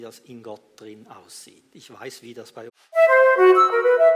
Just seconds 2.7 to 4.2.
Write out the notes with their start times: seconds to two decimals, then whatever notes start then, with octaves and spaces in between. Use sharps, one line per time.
2.94 E5
3.09 C5
3.37 F#4
3.56 E6
3.71 A#4
3.83 B4
3.98 E5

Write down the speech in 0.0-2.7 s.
das in Gott drin aussieht. Ich weiß, wie das bei